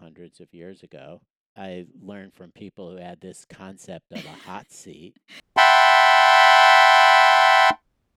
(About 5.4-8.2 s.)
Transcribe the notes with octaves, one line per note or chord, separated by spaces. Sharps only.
E5 F#5 G5 A5 B5 C6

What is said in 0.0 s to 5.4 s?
hundreds of years ago, I learned from people who had this concept of a hot seat.